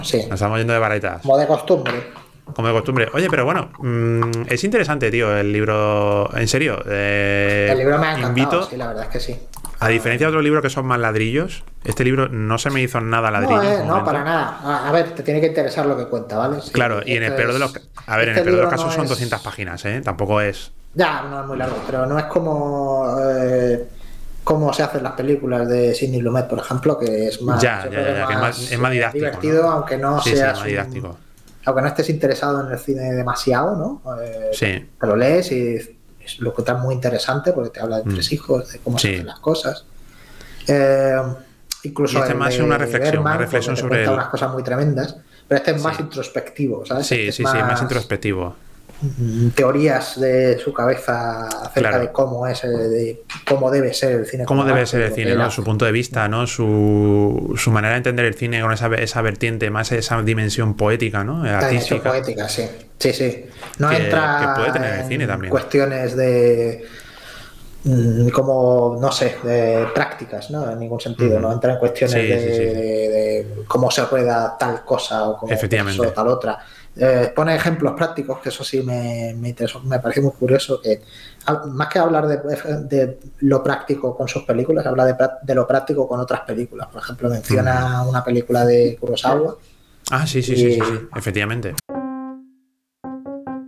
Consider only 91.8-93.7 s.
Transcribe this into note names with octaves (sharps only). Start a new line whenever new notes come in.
C#4
C4
C4
C#4
C4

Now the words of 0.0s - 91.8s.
Sí. Nos estamos yendo de varitas. Como de costumbre. Como de costumbre. Oye, pero bueno, mm, es interesante, tío, el libro. En serio. Eh, el libro me ha encantado, invito, sí, la verdad es que sí. A diferencia de otros libros que son más ladrillos, este libro no se me hizo nada ladrillo. No, eh, no para nada. A, ver, te tiene que interesar lo que cuenta, ¿vale? claro, y en el peor de los. A ver, en el este peor de los casos son 200 páginas, ¿eh? Tampoco es. Ya, no es muy largo, pero no es como. Eh, cómo se hacen las películas de Sidney Lumet, por ejemplo, que es más, ya, ya, es, más, didáctico, divertido, aunque no sea aunque no estés interesado en el cine demasiado, ¿no? Eh, sí. Te lo lees y lo encuentras muy interesante porque te habla de tres mm. hijos, de cómo se hacen las cosas. Eh, incluso este más una reflexión, una reflexión sobre unas cosas muy tremendas, pero este es más introspectivo, ¿sabes? Sí, este sí, sí, más introspectivo. Mm, teorías de su cabeza acerca de cómo es, de cómo debe ser el cine. Cómo debe ser el cine, ¿no? Su punto de vista, ¿no? Su, su, manera de entender el cine con esa, esa vertiente, más esa dimensión poética, ¿no? Artística. Poética, sí. Sí, sí. No entra puede tener el cine también. cuestiones de como, no sé, de prácticas, ¿no? En ningún sentido, no entra en cuestiones de, cómo se rueda tal cosa o cómo Efectivamente. tal otra eh, pone ejemplos prácticos, que eso sí me, me, me parece muy curioso, que más que hablar de, lo práctico con sus películas, habla de, lo práctico con otras películas. Por ejemplo, menciona una película de Kurosawa. Ah, sí, sí, sí, sí, efectivamente.